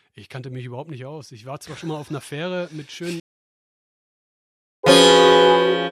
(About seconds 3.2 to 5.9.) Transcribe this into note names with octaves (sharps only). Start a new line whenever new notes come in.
F3 C#4 F#4 G#4 B4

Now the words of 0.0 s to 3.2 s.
ich kannte mich überhaupt nicht aus. Ich war zwar schon mal auf einer Fähre mit schönen.